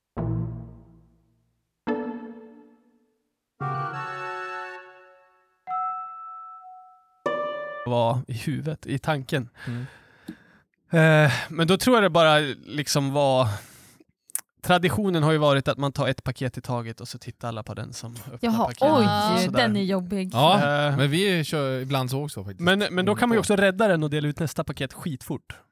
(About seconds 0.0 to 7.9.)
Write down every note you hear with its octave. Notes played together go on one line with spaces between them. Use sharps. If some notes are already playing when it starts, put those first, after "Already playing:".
A#1 A#2 E3
A#3 B3 D4 A4
C#3 B3 F#4 G4 A#4 F5
E3 A#4 F#6
F#4 C#5 A5 E6
F#5 E6
D5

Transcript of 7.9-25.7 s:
var i huvudet, i tanken. Mm. Eh, men då tror jag det bara liksom var... Traditionen har ju varit att man tar ett paket i taget och så tittar alla på den som öppnar Jaha, paketet. oj, Sådär. den är jobbig. Ja, Eh, men vi kör ibland så också faktiskt. men, men då kan man ju också rädda den och dela ut nästa paket skitfort.